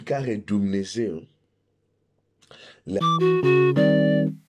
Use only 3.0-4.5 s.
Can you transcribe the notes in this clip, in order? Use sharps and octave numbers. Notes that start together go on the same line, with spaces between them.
E3 D6
F#4
C#3 F#4
D#3 G3 C4 D5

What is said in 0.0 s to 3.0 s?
care Dumnezeu le